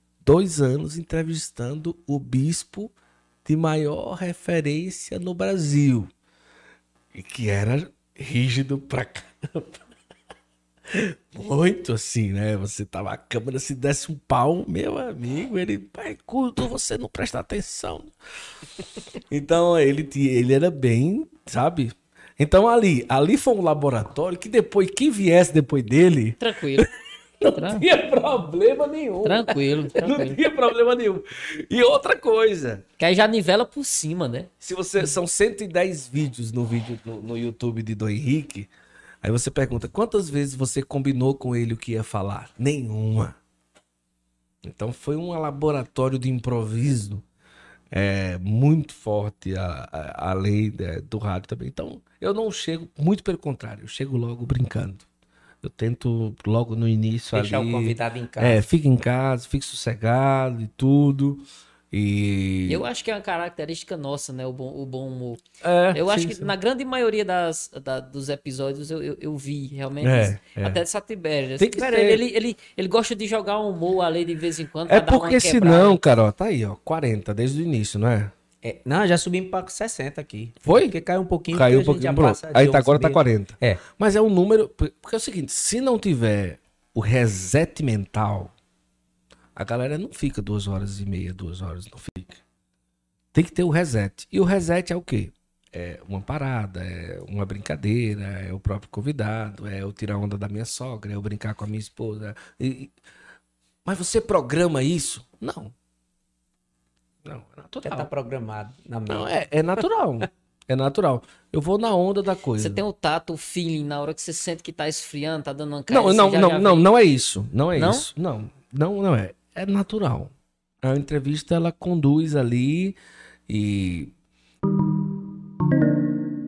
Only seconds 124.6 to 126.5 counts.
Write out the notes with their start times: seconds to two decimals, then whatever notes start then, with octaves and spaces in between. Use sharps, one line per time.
124.63 D#3 G3
124.79 D#3
125.60 D3 F3
125.71 C4 D#4
125.82 A#3 D4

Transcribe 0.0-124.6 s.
dois anos entrevistando o bispo de maior referência no Brasil. E que era rígido pra caramba. Muito assim, né? Você tava a câmera, se desse um pau, meu amigo, ele, pai, curto, você não presta atenção. Então ele, ele era bem, sabe? Então ali, ali foi um laboratório que depois, quem viesse depois dele, Tranquilo. não Tran- tinha problema nenhum. Tranquilo, Não tranquilo. tinha problema nenhum. E outra coisa, Que aí já nivela por cima, né? se você são 110 vídeos no vídeo no, no YouTube de Dom Henrique, aí você pergunta quantas vezes você combinou com ele o que ia falar? Nenhuma. Então foi um laboratório de improviso é, muito forte a, a, além é, do rádio também. Então eu não chego, muito pelo contrário, eu chego logo brincando. Eu tento logo no início Deixar ali. o convidado em casa. É, fica em casa, fica sossegado e tudo. E. Eu acho que é uma característica nossa, né? O bom, o bom humor. É, Eu acho sim, que sim. na grande maioria das, da- dos episódios eu, eu, eu vi realmente. É, é. Até de Satibério. Tem que Satibério, ser. ele, ele, ele gosta de jogar um humor ali de vez em quando. É pra dar uma porque senão, cara, ó, tá aí, ó, 40 desde o início, não é? É, não, já subimos para 60 aqui. Foi? Porque caiu um pouquinho. Caiu um pouquinho, passa Aí tá, agora tá subia. 40. É. Mas é um número. Porque é o seguinte: se não tiver o reset mental, a galera não fica duas horas e meia, duas horas, não fica. Tem que ter o reset. E o reset é o quê? É uma parada, é uma brincadeira, é o próprio convidado, é eu tirar onda da minha sogra, é eu brincar com a minha esposa. E- Mas você programa isso? Não. Não, é Já natural. tá programado na mente. Não, é, é natural. é natural. Eu vou na onda da coisa. Você tem o tato, o feeling na hora que você sente que tá esfriando, tá dando uma Não, você não, já- não, já não, vem. não é isso. Não é Não? isso. Não, não, não é. É natural. A entrevista ela conduz ali e